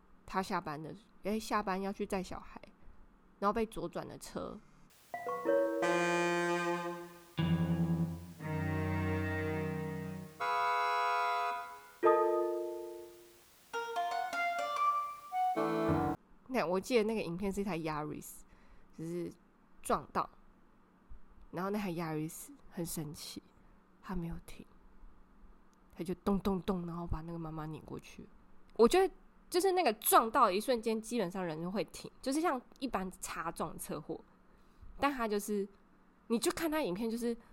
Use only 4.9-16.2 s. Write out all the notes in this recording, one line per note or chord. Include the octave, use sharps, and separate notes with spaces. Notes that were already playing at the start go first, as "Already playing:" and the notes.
F5
B4 C#6
E4 A#4 C#5
F3 F5
F2 E3
F#2 D#3
G#4 B4 F5 C#6 E6
F4 A4 A#4 D#5 A5 D#6
A#4
F4
F#5
F5
D5
D6
F#5
E3 A3 D4
F#1 D2 D3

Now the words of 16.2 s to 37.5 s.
那我记得那个影片是一台 Yaris，就是撞到，然后那台 Yaris 很生气，他没有停，他就咚咚咚，然后把那个妈妈碾过去。我觉得就是那个撞到一瞬间，基本上人就会停，就是像一般擦撞车祸。但他就是，你就看他影片，就是